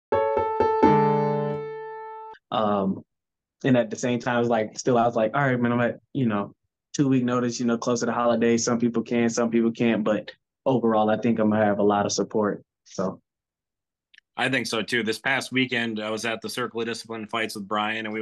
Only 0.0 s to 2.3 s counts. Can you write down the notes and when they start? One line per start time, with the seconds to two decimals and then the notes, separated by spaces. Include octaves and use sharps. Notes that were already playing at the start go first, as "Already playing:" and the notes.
0.12 A4 C#5
0.37 A4
0.60 A4
0.83 D3 G#3 D4 A4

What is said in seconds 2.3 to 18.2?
Um, and at the same time, I was like, still, I was like, all right, man, I'm at you know two week notice, you know, close to the holidays. Some people can, some people can't, but overall, I think I'm gonna have a lot of support. So. I think so too. This past weekend, I was at the Circle of Discipline fights with Brian, and we